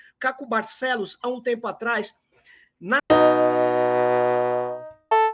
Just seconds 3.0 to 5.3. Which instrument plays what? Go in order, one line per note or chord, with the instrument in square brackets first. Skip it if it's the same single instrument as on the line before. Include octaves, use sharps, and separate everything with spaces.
[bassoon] B2 [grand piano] D#4
[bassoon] A4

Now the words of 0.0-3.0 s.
Caco Barcelos, há um tempo atrás, na